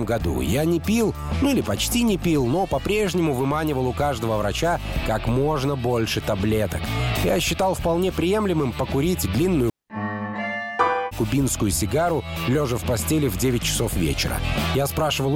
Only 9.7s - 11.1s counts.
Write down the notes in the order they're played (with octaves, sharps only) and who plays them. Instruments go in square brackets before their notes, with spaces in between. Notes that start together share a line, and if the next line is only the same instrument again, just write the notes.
[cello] G#2 A3
D5 F5
[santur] B4 [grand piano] G5 C#6 D6